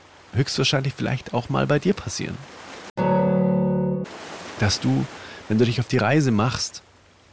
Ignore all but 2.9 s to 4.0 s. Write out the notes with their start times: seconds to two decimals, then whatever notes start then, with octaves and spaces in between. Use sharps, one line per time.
2.97 D2 F#3 B3